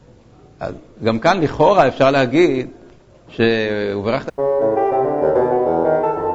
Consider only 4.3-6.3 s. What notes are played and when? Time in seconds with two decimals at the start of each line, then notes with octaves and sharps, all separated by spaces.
4.38 C#3
4.60 A2
4.77 G4
4.92 C3
5.04 D3
5.21 D#2
5.35 B2
5.52 B3
5.65 E2
5.84 D#3
6.03 A4
6.17 F2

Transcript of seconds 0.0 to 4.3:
אז גם כאן לכאורה אפשר להגיד ש"וברכת